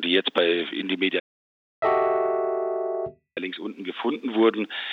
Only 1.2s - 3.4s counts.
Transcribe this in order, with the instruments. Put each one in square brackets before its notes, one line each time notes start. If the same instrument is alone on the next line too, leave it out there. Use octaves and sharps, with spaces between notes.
[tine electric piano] F#4 G4 A4 D#5 E5